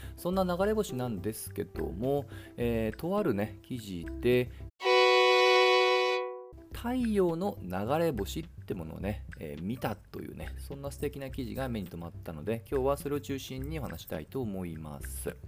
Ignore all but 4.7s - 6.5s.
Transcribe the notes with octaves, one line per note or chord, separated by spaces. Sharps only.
F#4 B4